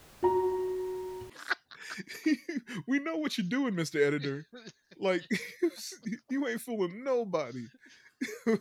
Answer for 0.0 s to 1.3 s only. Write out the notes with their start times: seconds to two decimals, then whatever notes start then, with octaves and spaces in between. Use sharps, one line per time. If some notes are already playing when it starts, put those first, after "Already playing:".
0.23 F#4 A#5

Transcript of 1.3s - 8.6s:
we know what you're doing, Mister Editor. Like you ain't fooling nobody.